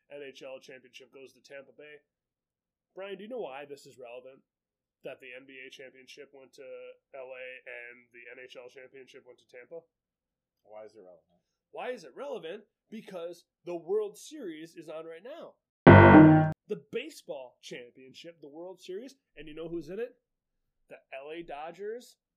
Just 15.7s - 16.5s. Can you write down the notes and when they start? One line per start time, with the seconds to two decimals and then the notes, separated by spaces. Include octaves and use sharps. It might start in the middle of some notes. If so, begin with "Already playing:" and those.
15.87 G1
16.13 D#3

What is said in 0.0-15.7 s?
NHL championship goes to Tampa Bay. Brian, do you know why this is relevant? That the NBA championship went to LA and the NHL championship went to Tampa? Why is it relevant? Why is it relevant? Because the World Series is on right now.